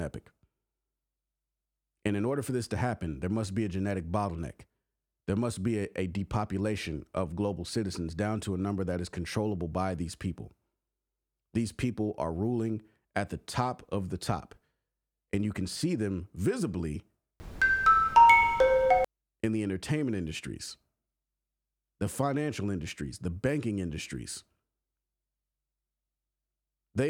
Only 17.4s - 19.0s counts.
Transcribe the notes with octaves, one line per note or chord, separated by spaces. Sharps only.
G6
E6
A#5
C#7
C5
F#5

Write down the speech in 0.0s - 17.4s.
epic. And in order for this to happen, there must be a genetic bottleneck. There must be a, a, depopulation of global citizens down to a number that is controllable by these people. These people are ruling at the top of the top. And you can see them visibly